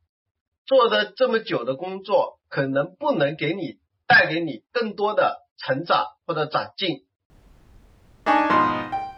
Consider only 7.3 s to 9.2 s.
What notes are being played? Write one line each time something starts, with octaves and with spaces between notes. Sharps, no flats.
D4 D#4 G#5 A5 C#6
G#2 B2 F3 D#4 C6
G5